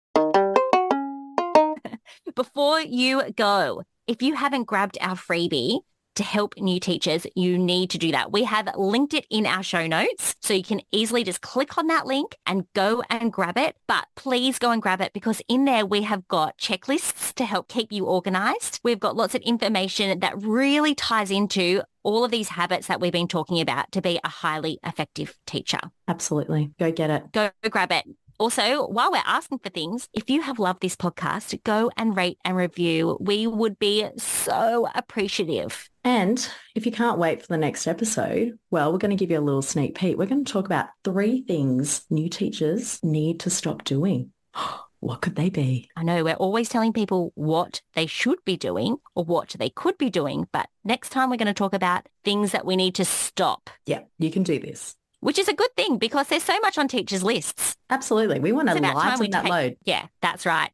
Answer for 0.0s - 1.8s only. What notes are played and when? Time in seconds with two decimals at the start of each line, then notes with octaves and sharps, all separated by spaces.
0.16 D#3
0.34 G3
0.56 C5
0.73 F#4
0.91 C#4
1.38 F4
1.55 D#4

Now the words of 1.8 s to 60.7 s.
Before you go, if you haven't grabbed our freebie, to help new teachers, you need to do that. We have linked it in our show notes. So you can easily just click on that link and go and grab it. But please go and grab it because in there we have got checklists to help keep you organized. We've got lots of information that really ties into all of these habits that we've been talking about to be a highly effective teacher. Absolutely. Go get it. Go grab it. Also, while we're asking for things, if you have loved this podcast, go and rate and review. We would be so appreciative. And if you can't wait for the next episode, well, we're going to give you a little sneak peek. We're going to talk about three things new teachers need to stop doing. What could they be? I know we're always telling people what they should be doing or what they could be doing, but next time we're going to talk about things that we need to stop. Yeah, you can do this. Which is a good thing because there's so much on teachers' lists. Absolutely. We want to It's about time we lighten that take- load. Yeah, that's right.